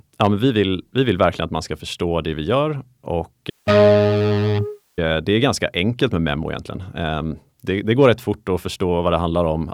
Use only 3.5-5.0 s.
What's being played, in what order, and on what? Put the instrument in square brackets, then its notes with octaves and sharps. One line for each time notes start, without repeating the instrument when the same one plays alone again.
[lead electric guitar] G#2 [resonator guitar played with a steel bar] G#3 D#5 [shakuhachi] G#4